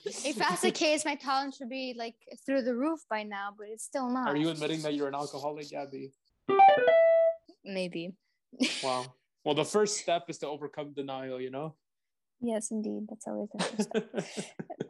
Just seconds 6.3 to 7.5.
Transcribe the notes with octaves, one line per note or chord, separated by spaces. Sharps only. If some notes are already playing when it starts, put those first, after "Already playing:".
G4
G5
D5
B4
E5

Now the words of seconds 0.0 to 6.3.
If that's the case, my tolerance should be like through the roof by now, but it's still not. Are you admitting that you're an alcoholic, Gabby?